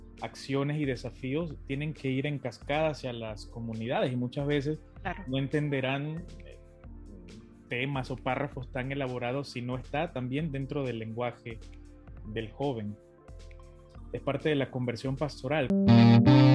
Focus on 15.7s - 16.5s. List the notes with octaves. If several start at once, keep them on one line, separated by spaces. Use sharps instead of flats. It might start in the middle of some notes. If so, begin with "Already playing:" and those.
Already playing: G3
A#2 A#3
C3 D4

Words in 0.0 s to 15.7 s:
acciones y desafíos tienen que ir en cascada hacia las comunidades y muchas veces no entenderán eh, temas o párrafos tan elaborados si no está también dentro del lenguaje del joven es parte de la conversión pastoral.